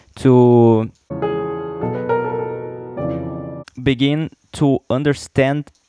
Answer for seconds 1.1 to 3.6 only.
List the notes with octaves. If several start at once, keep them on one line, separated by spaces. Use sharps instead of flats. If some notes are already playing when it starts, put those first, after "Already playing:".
Already playing: E2 C#3 F3 G#3 C#5
G#4
B2 F#3 A4
B4
A#4
A4
A#4
A4
F2 C#3 E3 D5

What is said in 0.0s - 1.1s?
to